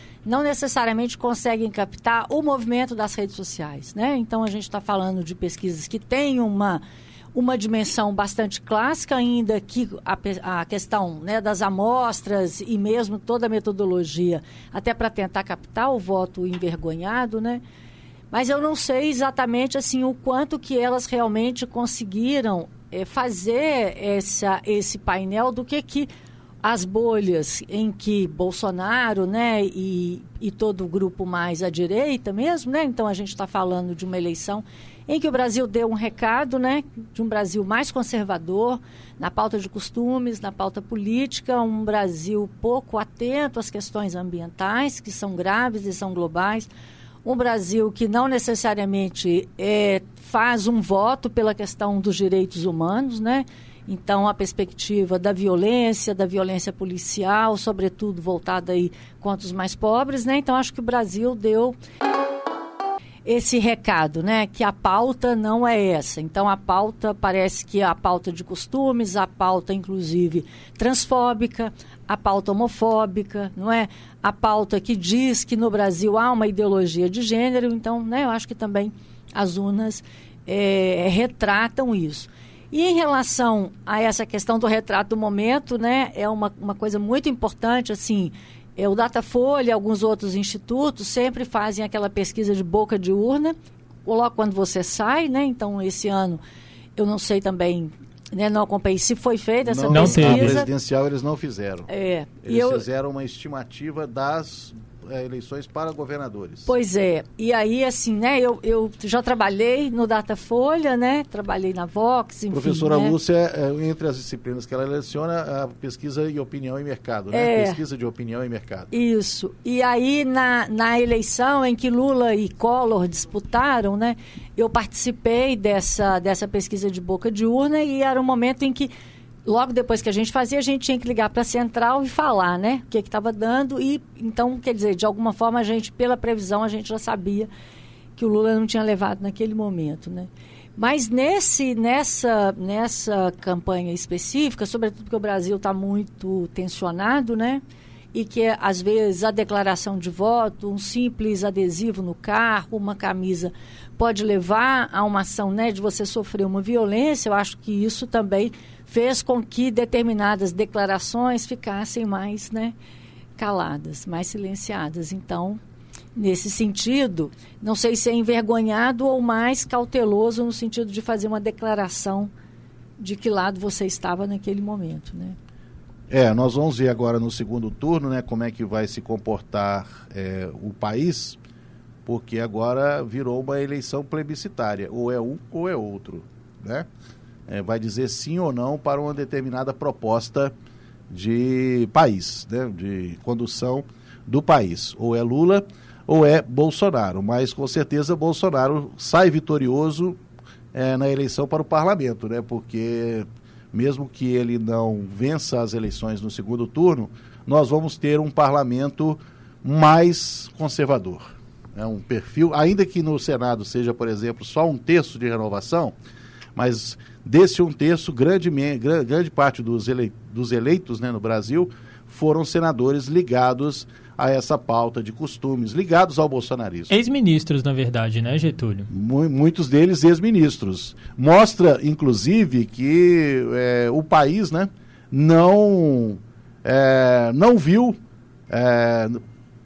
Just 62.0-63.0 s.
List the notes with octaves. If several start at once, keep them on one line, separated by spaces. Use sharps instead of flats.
C#4 G4 G#4
C#5
E4
G4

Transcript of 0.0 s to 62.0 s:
não necessariamente conseguem captar o movimento das redes sociais, né? Então a gente está falando de pesquisas que têm uma uma dimensão bastante clássica ainda que a, a questão né, das amostras e mesmo toda a metodologia até para tentar captar o voto envergonhado, né? Mas eu não sei exatamente assim o quanto que elas realmente conseguiram é, fazer essa, esse painel do que que as bolhas em que Bolsonaro, né, e, e todo o grupo mais à direita mesmo, né, então a gente está falando de uma eleição em que o Brasil deu um recado, né, de um Brasil mais conservador na pauta de costumes, na pauta política, um Brasil pouco atento às questões ambientais que são graves e são globais, um Brasil que não necessariamente é, faz um voto pela questão dos direitos humanos, né? Então, a perspectiva da violência, da violência policial, sobretudo voltada aí contra os mais pobres, né? Então, acho que o Brasil deu